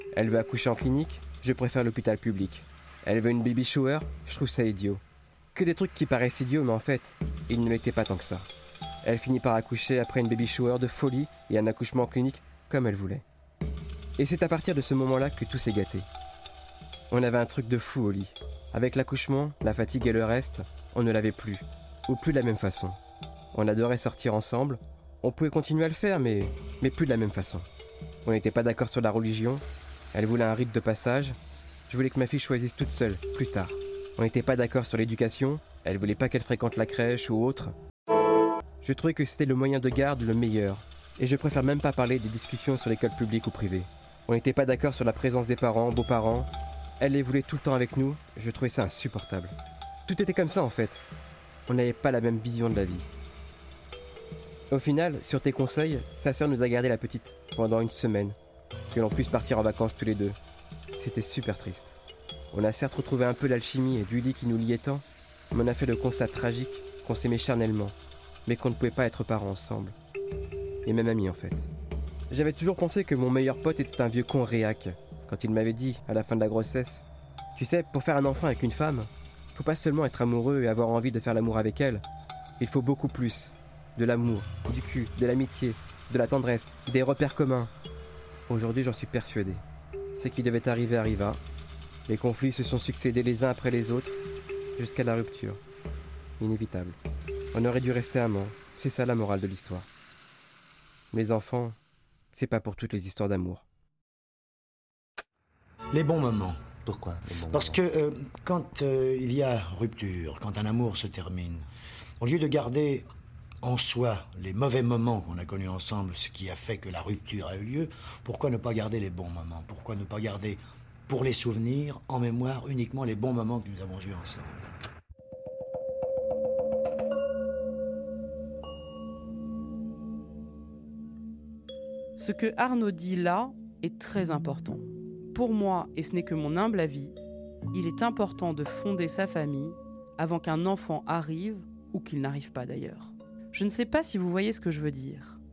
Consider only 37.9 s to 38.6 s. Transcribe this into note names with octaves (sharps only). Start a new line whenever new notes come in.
G#2 E3 A3 E4 A4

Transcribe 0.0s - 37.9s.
Elle veut accoucher en clinique, je préfère l'hôpital public. Elle veut une baby shower, je trouve ça idiot. Que des trucs qui paraissent idiots, mais en fait, ils ne l'étaient pas tant que ça. Elle finit par accoucher après une baby shower de folie et un accouchement en clinique comme elle voulait. Et c'est à partir de ce moment-là que tout s'est gâté. On avait un truc de fou au lit. Avec l'accouchement, la fatigue et le reste, on ne l'avait plus, ou plus de la même façon. On adorait sortir ensemble, on pouvait continuer à le faire, mais, mais plus de la même façon. On n'était pas d'accord sur la religion, elle voulait un rite de passage, je voulais que ma fille choisisse toute seule, plus tard. On n'était pas d'accord sur l'éducation, elle voulait pas qu'elle fréquente la crèche ou autre.